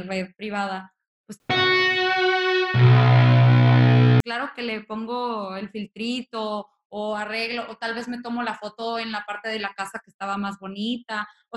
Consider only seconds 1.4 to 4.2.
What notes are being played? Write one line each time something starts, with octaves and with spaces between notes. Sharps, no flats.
F#4
B1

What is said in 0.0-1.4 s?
red privada, pues